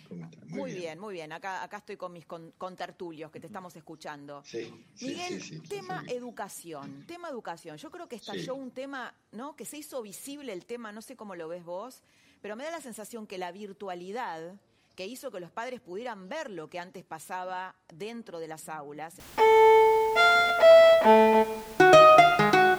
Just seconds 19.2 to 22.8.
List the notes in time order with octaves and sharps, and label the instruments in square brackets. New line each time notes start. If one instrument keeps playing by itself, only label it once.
[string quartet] A4
F5
E5
A3
[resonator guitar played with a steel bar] F#4
D#5
F5
G#3
F#4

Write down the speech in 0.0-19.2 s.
¿Cómo estás? Muy, bien. muy bien. Acá, acá estoy con mis con, contertulios que te estamos escuchando. Sí, sí, Miguel, sí, tema educación, tema educación. Yo creo que estalló un tema, ¿no? Que se hizo visible el tema, no sé cómo lo ves vos, pero me da la sensación que la virtualidad que hizo que los padres pudieran ver lo que antes pasaba dentro de las aulas,